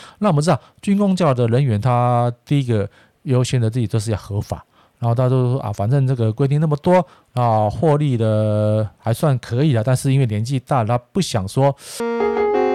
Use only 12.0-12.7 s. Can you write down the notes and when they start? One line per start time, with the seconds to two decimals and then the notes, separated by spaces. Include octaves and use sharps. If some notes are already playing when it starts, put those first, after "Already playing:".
Already playing: A#3
12.20 G#4
12.37 G#4
12.53 C4 F#4